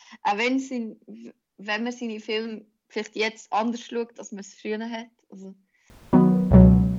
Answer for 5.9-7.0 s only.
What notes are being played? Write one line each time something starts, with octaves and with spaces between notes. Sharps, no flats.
D#3 F#3 B3
C#2 B2 F#3